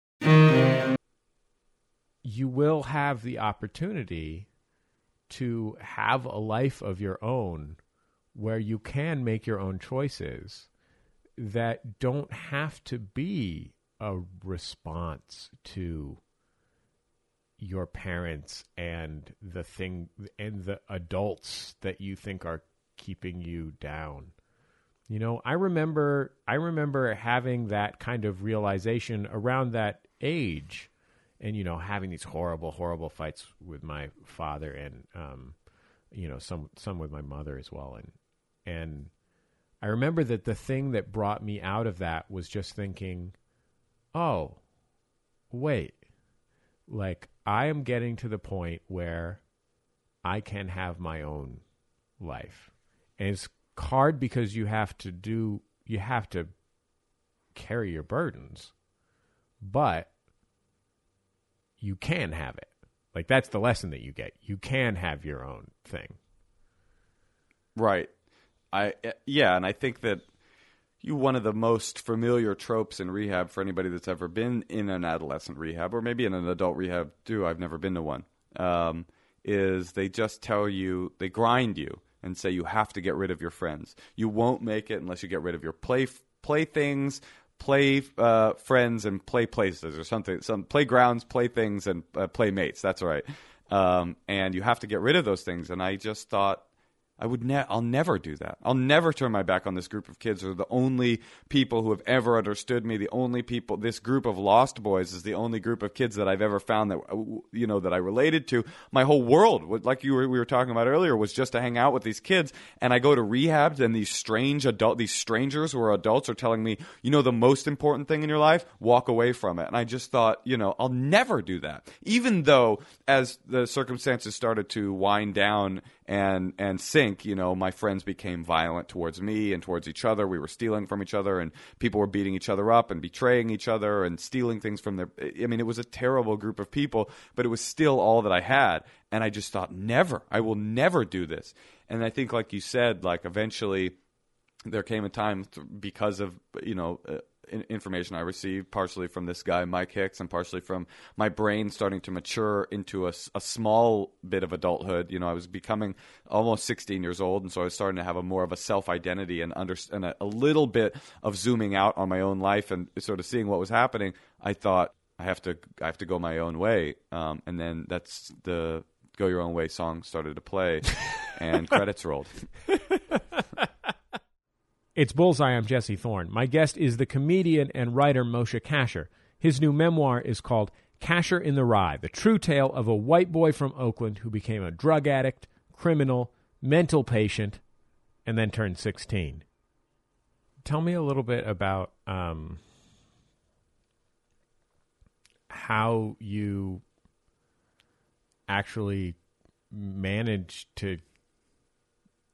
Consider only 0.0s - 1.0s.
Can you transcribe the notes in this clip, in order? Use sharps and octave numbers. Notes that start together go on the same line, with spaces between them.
D#3
C3